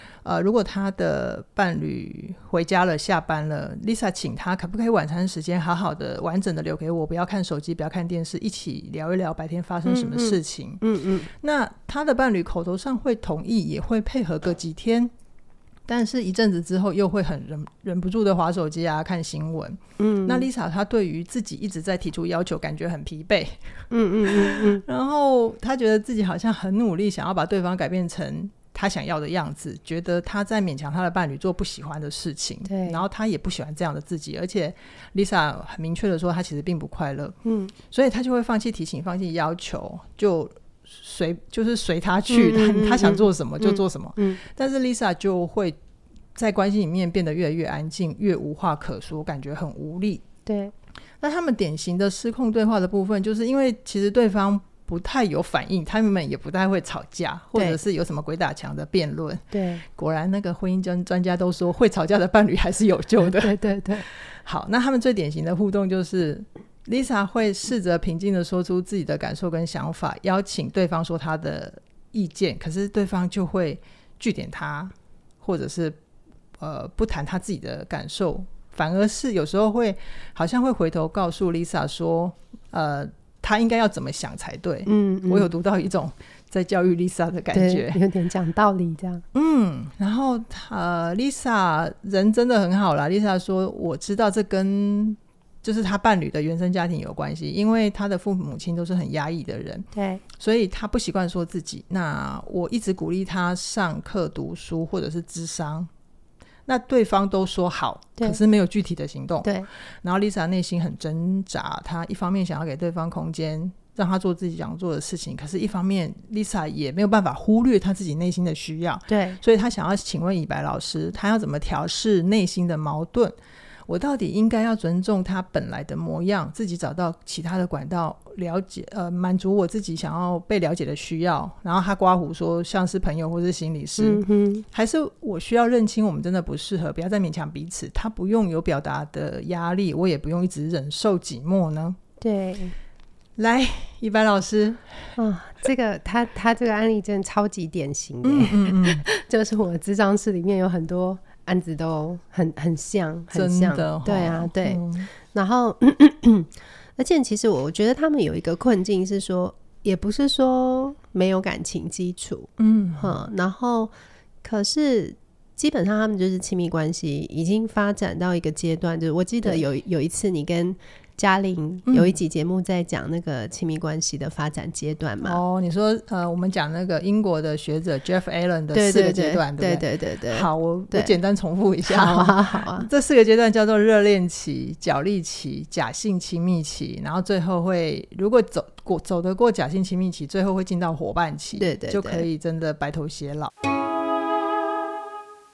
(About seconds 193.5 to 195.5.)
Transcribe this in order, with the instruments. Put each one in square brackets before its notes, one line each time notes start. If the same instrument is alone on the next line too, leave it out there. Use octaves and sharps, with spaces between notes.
[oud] C#4 [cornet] E4 [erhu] G#4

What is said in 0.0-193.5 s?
呃，如果她的伴侣回家了、下班了，Lisa 请他可不可以晚餐时间好好的、完整的留给我，不要看手机，不要看电视，一起聊一聊白天发生什么事情。嗯嗯。嗯嗯，那他的伴侣口头上会同意，也会配合个几天，但是一阵子之后又会很忍忍不住的划手机啊、看新闻。嗯。那 Lisa 她对于自己一直在提出要求，感觉很疲惫。嗯嗯嗯嗯。然后她觉得自己好像很努力，想要把对方改变成。她想要的样子，觉得她在勉强她的伴侣做不喜欢的事情，对，然后她也不喜欢这样的自己，而且 Lisa 很明确的说，她其实并不快乐，嗯，所以她就会放弃提醒，放弃要求，就 随就是随他去，嗯、他他想做什么就做什么，嗯，嗯，但是 Lisa 就会 在关系里面变得越来越安静，越无话可说，感觉很无力，对。那他们典型的失控对话的部分，就是因为其实对方。不太有反应，他们也不太会吵架，或者是有什么鬼打墙的辩论。对，果然那个婚姻专专家都说，会吵架的伴侣还是有救的。对对对。好，那他们最典型的互动就是，Lisa 会试着平静的说出自己的感受跟想法，邀请对方说他的 意见，可是对方就会据点他，或者是呃不谈他自己的感受，反而是有时候会 好像会回头告诉 Lisa 说，呃。他应该要怎么想才对？嗯，嗯，我有读到一种 在教育 Lisa 的感觉，有点讲道理这样。嗯，然后 呃，Lisa 人真的很好啦。Lisa 说：“我知道这跟 就是他伴侣的原生家庭有关系，因为他的父母亲都是很压抑的人，对，所以他不习惯说自己。那我一直鼓励他上课读书或者是智商。”那对方都说好，可是没有具体的行动。对，然后 Lisa 内心很挣扎，她一方面想要给对方空间，让他做自己想做的事情，可是一方面 Lisa 也没有办法忽略她自己内心的需要。对，所以她想要请问以白老师，她要怎么调试内心的矛盾？我到底应该要尊重他本来的模样，自己找到其他的管道了解，呃，满足我自己想要被了解的需要。然后他刮胡说像是朋友或是心理师，嗯，还是我需要认清我们真的不适合，不要再勉强彼此。他不用有表达的压力，我也不用一直忍受寂寞呢。对，来，一般老师，啊，这个他他这个案例真的超级典型的，嗯嗯嗯， 就是我的智商室里面有很多。案子都很很像，很像，对啊，对。嗯、然后，而且其实我觉得他们有一个困境是说，也不是说没有感情基础，嗯哈。然后，可是基本上他们就是亲密关系已经发展到一个阶段，就是我记得有有一次你跟。嘉玲有一集节目在讲那个亲密关系的发展阶段嘛？哦，你说呃，我们讲那个英国的学者 Jeff Allen 的四个阶段，对对对对。好，我我简单重复一下。好啊，好啊。这四个阶段叫做热恋期、角力期、假性亲密期，然后最后会如果走过走得过假性亲密期，最后会进到伙伴期，对对，就可以真的白头偕老。